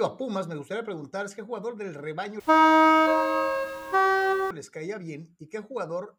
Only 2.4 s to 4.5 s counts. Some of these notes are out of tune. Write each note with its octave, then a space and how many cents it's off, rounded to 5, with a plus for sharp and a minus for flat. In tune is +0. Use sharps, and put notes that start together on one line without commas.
D#4 +30
C#5 -45
G4 -35